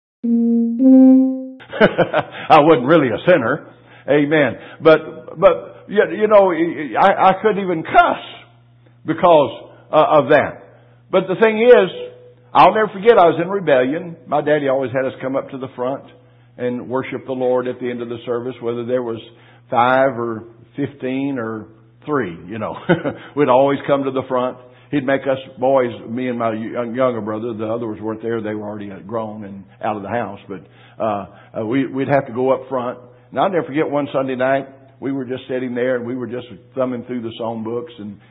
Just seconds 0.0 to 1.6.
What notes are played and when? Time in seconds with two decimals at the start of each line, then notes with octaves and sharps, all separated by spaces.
0.24 A#3
0.80 C4